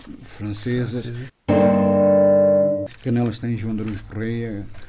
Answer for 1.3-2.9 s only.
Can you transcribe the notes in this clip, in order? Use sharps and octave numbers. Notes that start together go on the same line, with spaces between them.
G2 D3 A#3 C4 D4 D#4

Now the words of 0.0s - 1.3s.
francesas.